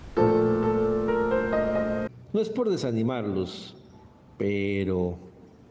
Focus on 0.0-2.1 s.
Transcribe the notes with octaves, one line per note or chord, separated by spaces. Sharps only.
A#2 F3 A3 C4 A4
A4
A#4
C5
D#5
D#5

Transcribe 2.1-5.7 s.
no es por desanimarlos, pero